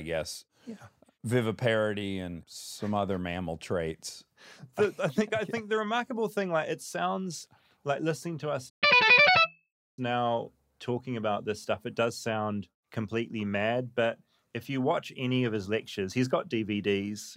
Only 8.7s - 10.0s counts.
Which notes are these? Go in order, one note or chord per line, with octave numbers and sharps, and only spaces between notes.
D5
B4
A4
B4
D5
F#5
E5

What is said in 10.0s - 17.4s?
now talking about this stuff, it does sound completely mad, but if you watch any of his lectures, he's got DVDs,